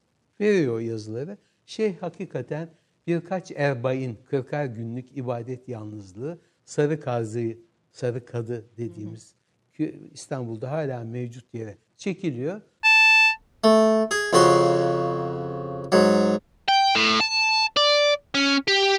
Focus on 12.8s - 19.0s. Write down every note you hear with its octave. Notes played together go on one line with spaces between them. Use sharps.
A5
A3
G#4
F2 C#3 F#4 C6
G#2 F#3
G5
A2
A5
D5
C#4
G4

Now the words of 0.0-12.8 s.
Veriyor o yazıları. Şeyh hakikaten birkaç erbain, kırkar günlük ibadet yalnızlığı, sarı kazı, sarı kadı dediğimiz ki İstanbul'da hala mevcut yere çekiliyor